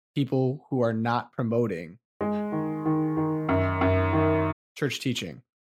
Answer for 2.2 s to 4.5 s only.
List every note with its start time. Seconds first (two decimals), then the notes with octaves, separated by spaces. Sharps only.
2.21 G#3
2.52 D#3
2.85 D#3
3.17 D#3
3.49 F#2
3.81 F#2
4.13 D#3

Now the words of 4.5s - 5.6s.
church teaching